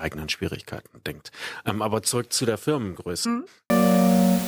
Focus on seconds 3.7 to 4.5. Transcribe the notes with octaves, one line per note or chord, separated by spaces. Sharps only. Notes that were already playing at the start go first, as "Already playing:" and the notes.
Already playing: F#3 A#3 D5